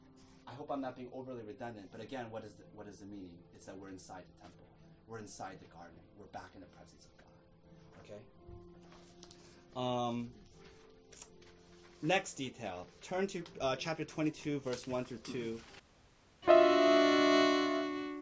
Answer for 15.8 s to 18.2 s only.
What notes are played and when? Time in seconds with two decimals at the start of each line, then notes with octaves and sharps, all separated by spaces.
16.48 D4 F4 F#4 D#5 E5